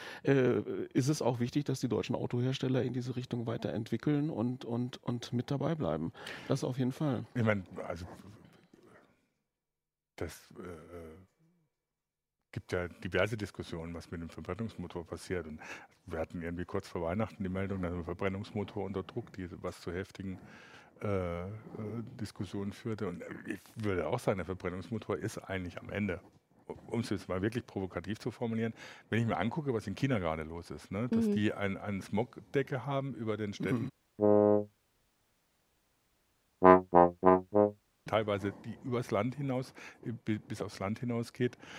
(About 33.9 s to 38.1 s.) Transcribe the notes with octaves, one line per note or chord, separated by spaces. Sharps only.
G#2
F#2
F2
F#2
G#2